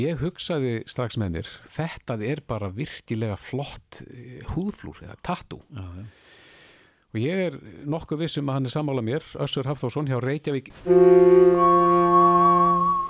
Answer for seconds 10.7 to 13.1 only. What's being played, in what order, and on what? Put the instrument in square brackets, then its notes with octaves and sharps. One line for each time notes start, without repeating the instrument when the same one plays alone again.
[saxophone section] F3 [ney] F#4
[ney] C#6